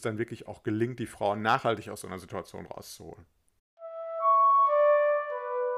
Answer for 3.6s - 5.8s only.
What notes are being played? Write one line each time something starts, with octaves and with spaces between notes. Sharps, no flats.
E5
C#6
D5
B4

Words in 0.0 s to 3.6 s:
dann wirklich auch gelingt, die Frauen nachhaltig aus so einer Situation rauszuholen.